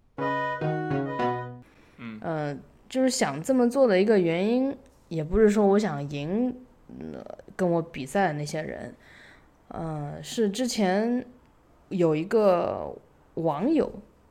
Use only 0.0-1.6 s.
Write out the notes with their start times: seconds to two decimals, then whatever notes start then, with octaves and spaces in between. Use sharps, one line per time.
0.18 C#3 C#4 B4 D#5
0.61 D#3 D#4 F#4
0.91 C#3 C#4
1.05 B4 D#5
1.19 B2 B3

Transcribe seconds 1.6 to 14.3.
嗯，就是想这么做的一个原因，也不是说我想赢，跟我比赛的那些人，嗯，是之前有一个网友。